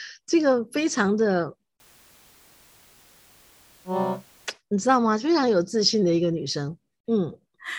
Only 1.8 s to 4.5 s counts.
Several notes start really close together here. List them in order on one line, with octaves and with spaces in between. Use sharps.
F#3 G3 C3